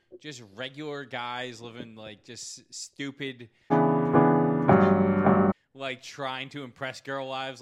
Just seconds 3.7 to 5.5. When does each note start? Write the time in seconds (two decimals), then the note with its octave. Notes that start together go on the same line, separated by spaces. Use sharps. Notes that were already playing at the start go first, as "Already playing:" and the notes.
Already playing: C#3 E3 B3 D4
4.13 C#3 E3 B3 D4
4.68 A1 G2 F#3
5.24 A1 G2 F#3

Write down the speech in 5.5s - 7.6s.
like trying to impress girl lives.